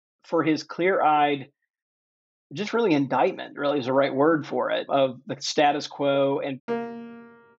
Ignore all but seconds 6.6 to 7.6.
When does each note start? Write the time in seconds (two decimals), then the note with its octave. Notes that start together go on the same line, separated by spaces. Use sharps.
6.68 A#3